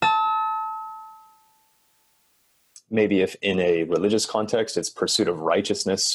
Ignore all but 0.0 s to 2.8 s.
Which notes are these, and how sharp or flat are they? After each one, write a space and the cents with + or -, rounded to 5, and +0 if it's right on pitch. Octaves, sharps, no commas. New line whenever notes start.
A5 +0 E6 -45